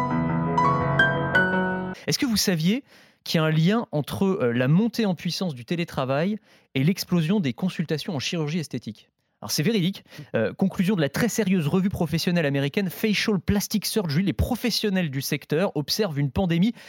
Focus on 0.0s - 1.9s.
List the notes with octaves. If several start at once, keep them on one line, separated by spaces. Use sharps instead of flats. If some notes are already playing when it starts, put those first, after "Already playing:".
Already playing: F#1 B3 B5
E2
E2
C#3
B5
F#1 C#6
F#1
F#1 G6
F#1
F#3 F#6
F#3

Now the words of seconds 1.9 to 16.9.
Est-ce que vous saviez qu'il y a un lien entre euh, la montée en puissance du télétravail et l'explosion des consultations en chirurgie esthétique? Alors c'est véridique. Euh, conclusion de la très sérieuse revue professionnelle américaine Facial Plastic Surgery, les professionnels du secteur observent une pandémie